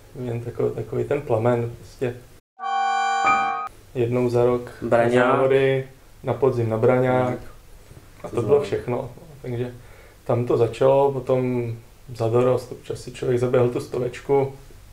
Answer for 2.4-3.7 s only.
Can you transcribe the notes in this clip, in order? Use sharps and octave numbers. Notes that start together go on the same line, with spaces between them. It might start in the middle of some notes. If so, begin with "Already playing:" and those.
A#3 F#5 G5 C#6
D#6 D7